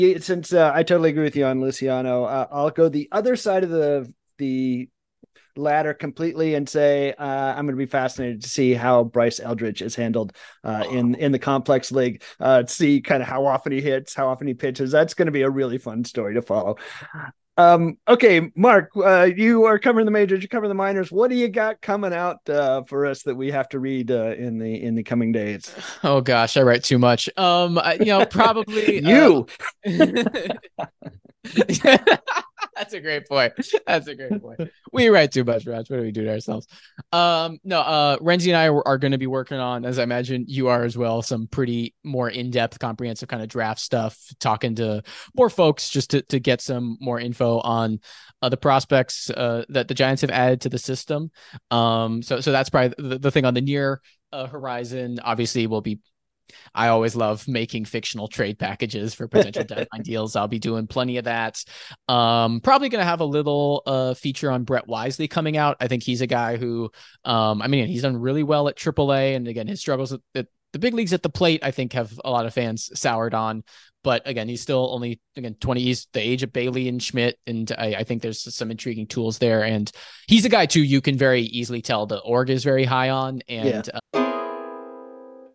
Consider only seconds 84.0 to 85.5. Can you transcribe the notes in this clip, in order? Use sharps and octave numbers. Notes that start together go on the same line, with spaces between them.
B3 C4 E4 G#4 A#4 C#5